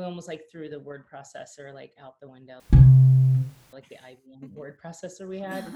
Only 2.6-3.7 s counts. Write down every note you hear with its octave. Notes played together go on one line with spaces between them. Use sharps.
C3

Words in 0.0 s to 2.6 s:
almost like threw the word processor like out the window,